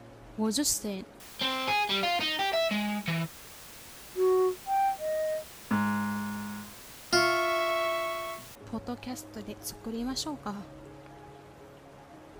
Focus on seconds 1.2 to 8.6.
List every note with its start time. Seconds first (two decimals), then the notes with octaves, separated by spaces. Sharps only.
1.42 C4
1.68 G#4
1.90 G3
2.03 F4
2.20 D#4
2.39 G4
2.53 E5
2.71 G#3
3.08 E3
4.16 F#4
4.67 G5
4.99 D#5
5.71 G#2
7.13 F4 E5 C#6